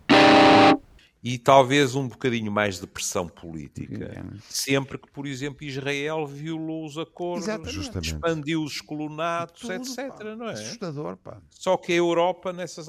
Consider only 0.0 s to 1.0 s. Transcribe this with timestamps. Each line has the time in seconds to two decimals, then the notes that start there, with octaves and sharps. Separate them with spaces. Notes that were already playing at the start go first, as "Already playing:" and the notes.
0.11 C#4 D#4 G4 G#4 D5